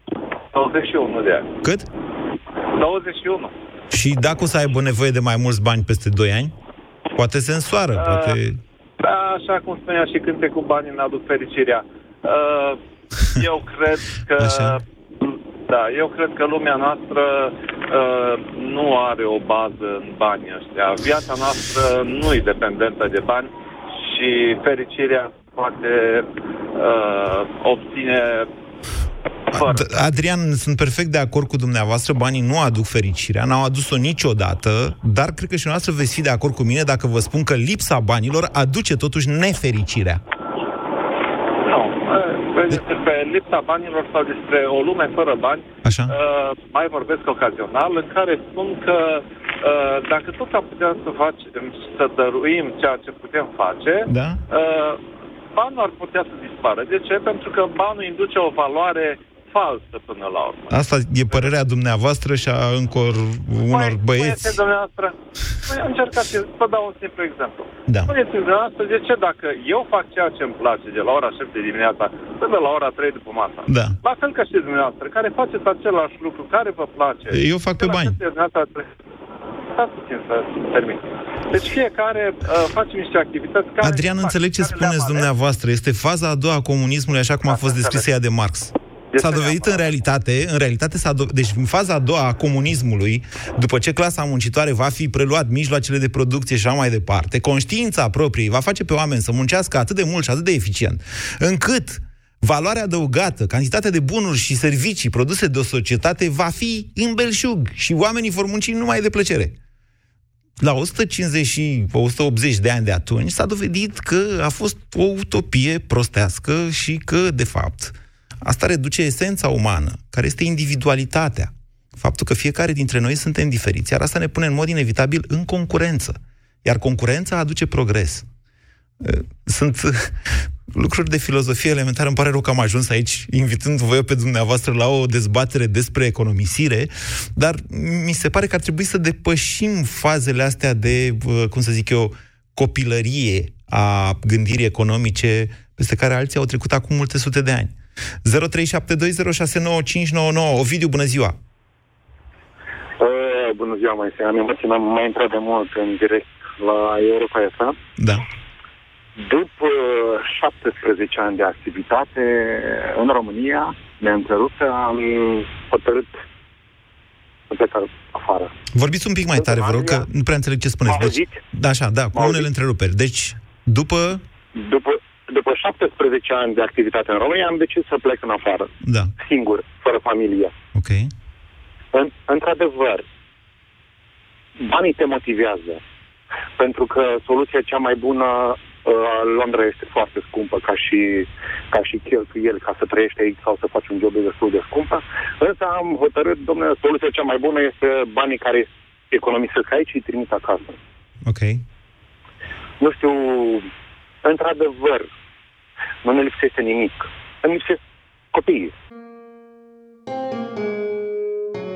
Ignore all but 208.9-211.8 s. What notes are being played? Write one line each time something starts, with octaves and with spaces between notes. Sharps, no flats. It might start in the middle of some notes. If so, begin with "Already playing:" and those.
Already playing: A#3
C4
A#3
G#3
F#3